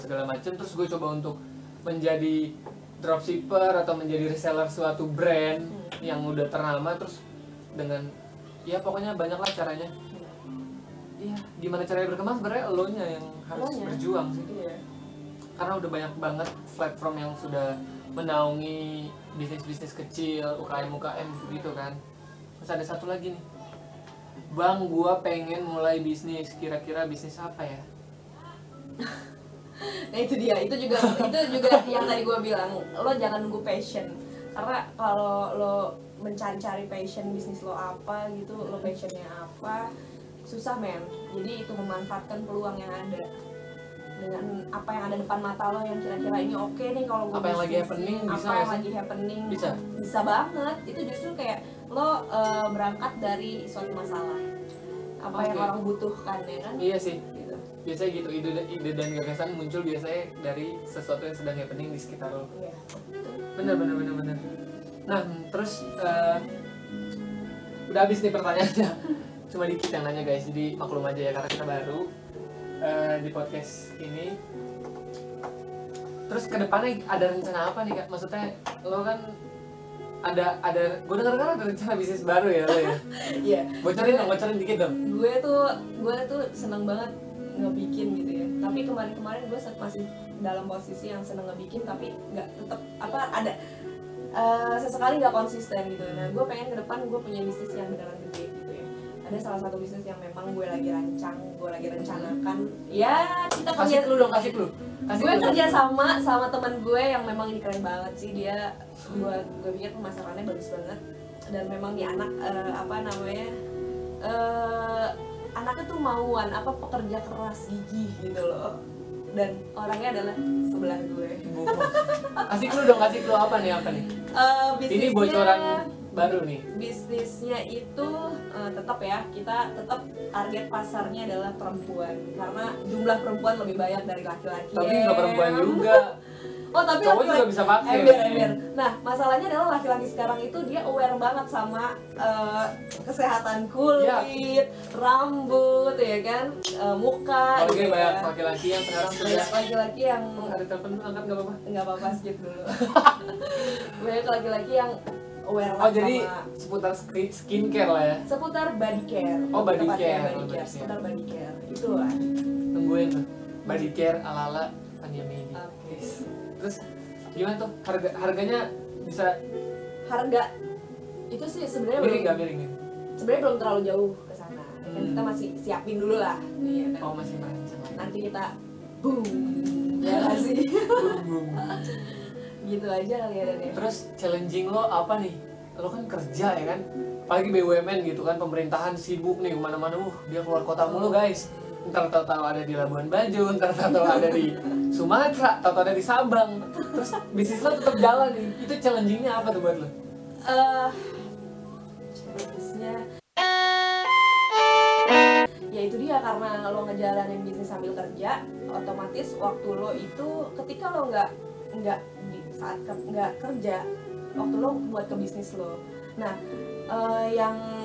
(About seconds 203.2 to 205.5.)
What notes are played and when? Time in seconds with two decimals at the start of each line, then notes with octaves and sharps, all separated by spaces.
203.37 F#4
204.06 C6
204.52 A4 D5
205.08 B3 D#4